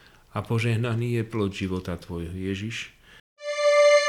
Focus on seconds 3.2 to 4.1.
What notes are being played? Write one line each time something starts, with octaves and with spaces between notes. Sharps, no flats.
D5 C7